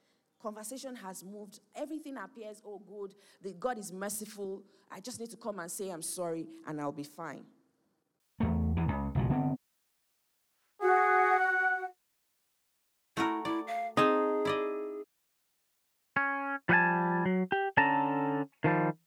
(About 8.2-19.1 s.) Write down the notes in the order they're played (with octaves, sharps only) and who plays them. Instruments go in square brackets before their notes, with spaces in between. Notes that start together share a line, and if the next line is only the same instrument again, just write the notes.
[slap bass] E2 A3
E2 E3
C#2
F#1 B1 F3 G#3
D3 B3 C4
[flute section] F#4 F#5 [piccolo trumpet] G#4
[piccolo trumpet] F#6
[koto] A3 F#4 A#4 [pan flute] E4
[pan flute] E4 [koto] D5
[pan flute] F5
[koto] C4 G#5 A5 [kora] D#4 [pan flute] G#4
[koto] E4 D5 D#5
[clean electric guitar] C#4
F3 G3 B4 F#5 G#5 A5
F#3
G4
D3 C#4 A4 A5 A#5
D#3 F3 G3